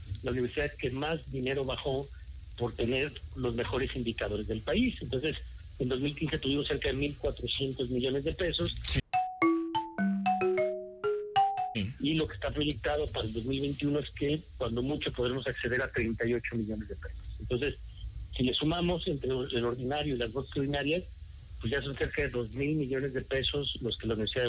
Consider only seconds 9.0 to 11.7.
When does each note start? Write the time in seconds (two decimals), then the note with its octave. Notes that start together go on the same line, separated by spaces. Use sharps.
9.13 F#5
9.42 E4
9.75 A5
9.98 G3
10.26 F#5
10.41 F#4
10.58 D#5
11.04 G#4
11.36 G5
11.57 F#5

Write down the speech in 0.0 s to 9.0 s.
la universidad que más dinero bajó por tener los mejores indicadores del país. Entonces, en 2015 tuvimos cerca de 1.400 millones de pesos